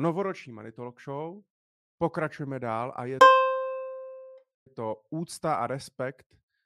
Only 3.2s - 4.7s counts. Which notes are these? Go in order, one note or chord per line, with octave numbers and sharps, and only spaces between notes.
C5